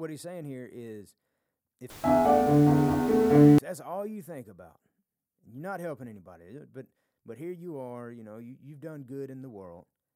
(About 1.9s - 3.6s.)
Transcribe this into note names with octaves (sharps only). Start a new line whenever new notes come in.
E2 E5 G#5
A3 D5 F#5
D3
E2
E2
A3
D3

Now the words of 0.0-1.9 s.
what he's saying here is if